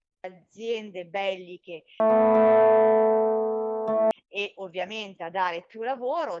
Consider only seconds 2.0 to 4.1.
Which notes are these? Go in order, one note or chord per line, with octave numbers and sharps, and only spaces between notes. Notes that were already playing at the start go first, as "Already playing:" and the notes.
Already playing: A3
B3
A3
A3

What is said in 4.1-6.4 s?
e ovviamente a dare più lavoro.